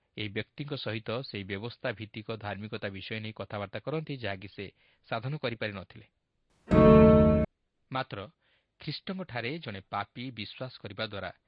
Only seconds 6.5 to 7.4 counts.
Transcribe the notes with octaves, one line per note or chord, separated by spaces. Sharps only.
F#1 D#2 C#3 F#3 A3 D#4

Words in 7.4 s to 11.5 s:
ମାତ୍ର ଖ୍ରୀଷ୍ଟଙ୍କଠାରେ ଜଣେ ପାପି ବିଶ୍ୱାସ କରିବା ଦ୍ୱାରା